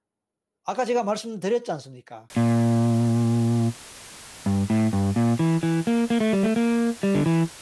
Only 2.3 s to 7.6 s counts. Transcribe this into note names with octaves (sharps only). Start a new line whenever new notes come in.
A#2
G2
A2
G2
A#2
E3
E3
A#3
A#3
A3
G3
A3
A#3
G3
D3
E3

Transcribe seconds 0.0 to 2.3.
아까 제가 말씀드렸지 않습니까?